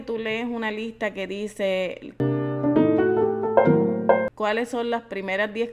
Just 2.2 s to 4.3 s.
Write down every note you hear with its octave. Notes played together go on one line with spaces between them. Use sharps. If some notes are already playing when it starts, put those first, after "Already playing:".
Already playing: C3 A#3 D4
D4
A2 A3 D#4
F#4
A4
G4
A4
C5
A2 F#3 A#3 A#4
C5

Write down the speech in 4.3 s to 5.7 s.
cuáles son las primeras 10